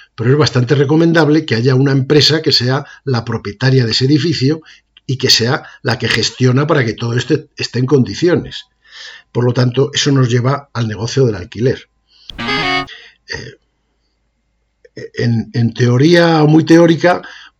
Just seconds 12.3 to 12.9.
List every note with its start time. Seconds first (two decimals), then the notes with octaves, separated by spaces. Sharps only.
12.39 A#2
12.47 C3 G#4
12.58 D#3
12.63 C#3 F#4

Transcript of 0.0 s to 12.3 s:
pero es bastante recomendable que haya una empresa que sea la propietaria de ese edificio y que sea la que gestiona para que todo esto esté en condiciones. Por lo tanto, eso nos lleva al negocio del alquiler.